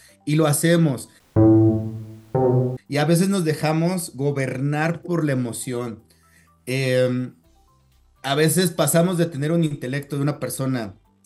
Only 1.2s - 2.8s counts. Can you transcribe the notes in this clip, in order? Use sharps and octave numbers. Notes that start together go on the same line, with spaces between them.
A2
C3
B2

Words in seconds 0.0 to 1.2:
y lo hacemos.